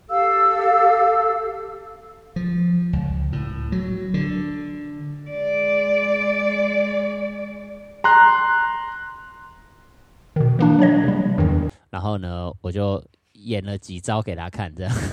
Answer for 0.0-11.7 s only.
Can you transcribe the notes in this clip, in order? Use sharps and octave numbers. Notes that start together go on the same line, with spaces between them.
G4 A4 F5 E6
F3
C#2
A2
F#3
D3
G#3 D5
A#5 C6 F#6
B2 D#3
E3 A#3 D4
F#3 D4 C#5 D#5
C3 G3
E2 G2 D#3 E3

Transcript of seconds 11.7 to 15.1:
然后呢，我就演了几招给他看，这样